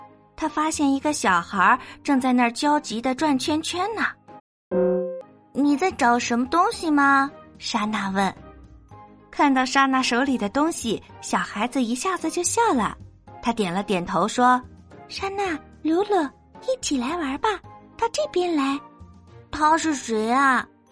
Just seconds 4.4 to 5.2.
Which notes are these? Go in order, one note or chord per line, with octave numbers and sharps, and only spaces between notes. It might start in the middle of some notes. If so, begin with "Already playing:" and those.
F#3 C5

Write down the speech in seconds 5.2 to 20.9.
你在找什么东西吗？莎娜问。看到莎娜手里的东西，小孩子一下子就笑了。他点了点头说：“莎娜，鲁鲁，一起来玩吧，到这边来。他是谁啊？”